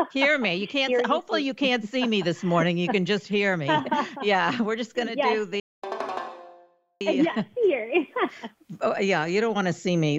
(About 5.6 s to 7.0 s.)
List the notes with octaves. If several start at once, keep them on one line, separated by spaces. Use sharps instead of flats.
G3
A3
C#3
F#3
F3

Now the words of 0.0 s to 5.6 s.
hear me. You can't. hopefully, you can't see me this morning. You can just hear me. Yeah, we're just gonna yes, do the.